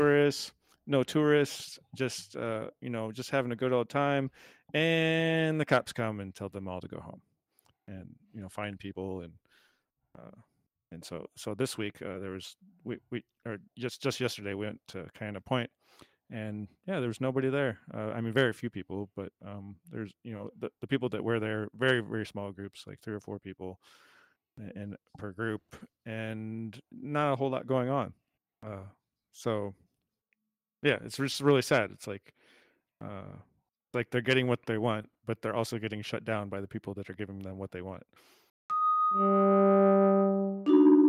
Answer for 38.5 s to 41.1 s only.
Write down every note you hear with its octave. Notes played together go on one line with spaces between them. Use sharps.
D#6
G3
D4 D#4 F#4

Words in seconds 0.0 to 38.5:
Tourists, no tourists, just uh, you know, just having a good old time. And the cops come and tell them all to go home, and you know, find people and uh, and so so this week uh, there was we we or just just yesterday we went to kind of point and yeah there's nobody there uh, i mean very few people but um, there's you know the, the people that were there very very small groups like three or four people and per group and not a whole lot going on uh, so yeah, it's just really sad. It's like, uh, like they're getting what they want, but they're also getting shut down by the people that are giving them what they want.